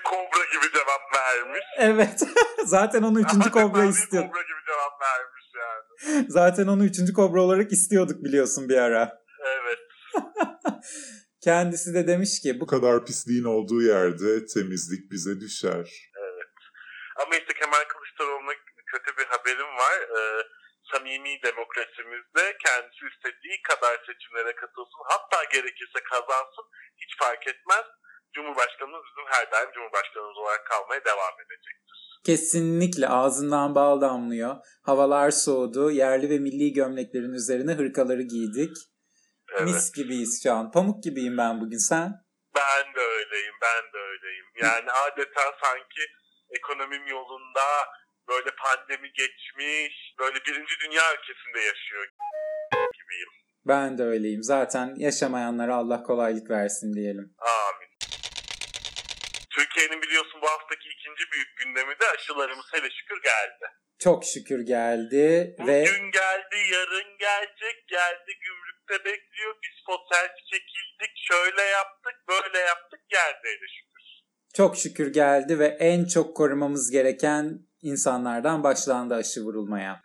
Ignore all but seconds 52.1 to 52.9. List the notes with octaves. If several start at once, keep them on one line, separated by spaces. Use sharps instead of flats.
G#5
D#5
A4 B4 C5 G#5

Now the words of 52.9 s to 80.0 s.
gibiyim. Ben de öyleyim. Zaten yaşamayanlara Allah kolaylık versin diyelim. Amin. Türkiye'nin biliyorsun bu haftaki ikinci büyük gündemi de aşılarımız hele şükür geldi. Çok şükür geldi ve Bugün geldi, yarın gelecek, geldi gümrükte bekliyor. Biz fotel çekildik, şöyle yaptık, böyle yaptık, geldi hele şükür. çok şükür geldi ve en çok korumamız gereken insanlardan başlandı aşı vurulmaya.